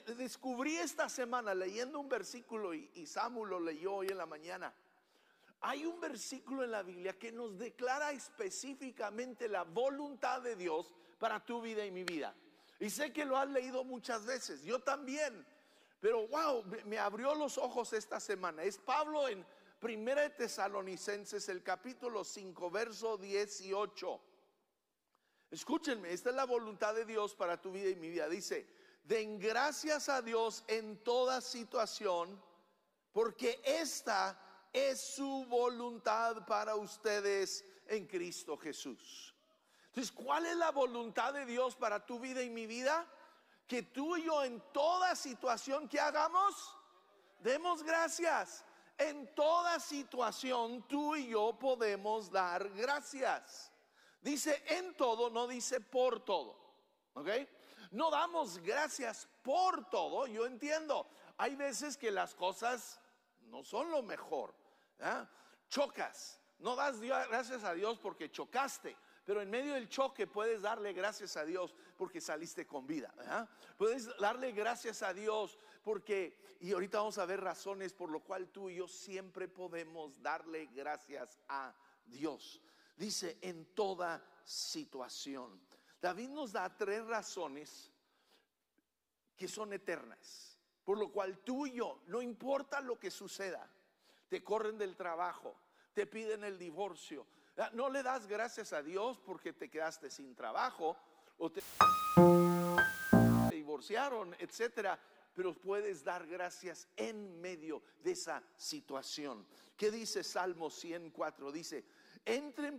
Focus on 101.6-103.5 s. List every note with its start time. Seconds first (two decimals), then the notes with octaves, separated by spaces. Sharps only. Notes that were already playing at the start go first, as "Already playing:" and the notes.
101.81 D#6
102.17 F3
102.78 G6
103.13 A#1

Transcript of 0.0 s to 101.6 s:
descubrí esta semana leyendo un versículo y, y Samuel lo leyó hoy en la mañana. Hay un versículo en la Biblia que nos declara específicamente la voluntad de Dios para tu vida y mi vida. Y sé que lo has leído muchas veces, yo también. Pero wow, me abrió los ojos esta semana. Es Pablo en Primera de Tesalonicenses, el capítulo 5, verso 18. Escúchenme, esta es la voluntad de Dios para tu vida y mi vida. Dice, den gracias a Dios en toda situación, porque esta es su voluntad para ustedes en Cristo Jesús. Entonces, ¿cuál es la voluntad de Dios para tu vida y mi vida? que tú y yo en toda situación que hagamos, demos gracias. En toda situación tú y yo podemos dar gracias. Dice en todo, no dice por todo. ¿Ok? No damos gracias por todo. Yo entiendo. Hay veces que las cosas no son lo mejor. ¿eh? Chocas. No das gracias a Dios porque chocaste. Pero en medio del choque puedes darle gracias a Dios porque saliste con vida. Puedes darle gracias a Dios porque, y ahorita vamos a ver razones por lo cual tú y yo siempre podemos darle gracias a Dios. Dice en toda situación. David nos da tres razones que son eternas. Por lo cual tú y yo, no importa lo que suceda, te corren del trabajo, te piden el divorcio, Ah, no le das gracias a Dios porque te quedaste sin trabajo o te